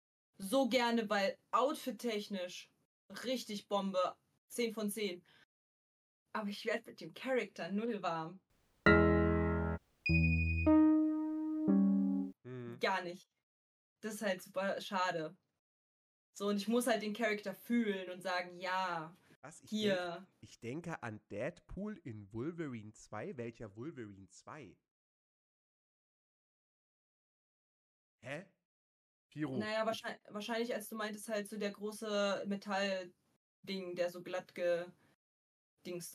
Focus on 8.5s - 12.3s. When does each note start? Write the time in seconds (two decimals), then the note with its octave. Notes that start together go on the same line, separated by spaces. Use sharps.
8.86 E2 G#3 E6 F6 A#6 B6
10.06 E2 D#7
10.66 D#4
11.68 G3 C#4